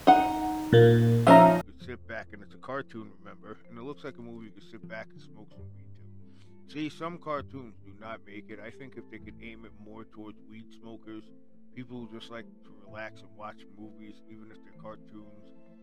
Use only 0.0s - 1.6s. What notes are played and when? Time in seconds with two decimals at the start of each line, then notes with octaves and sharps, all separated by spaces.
0.07 D#4 F#5
0.73 A#2 A#3
1.27 F3 C#4 D#4 E5 A#5